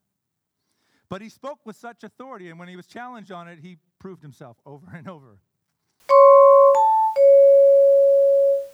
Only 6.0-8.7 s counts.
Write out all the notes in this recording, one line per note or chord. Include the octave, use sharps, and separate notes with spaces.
C#5 C6 C#6
A5
C#5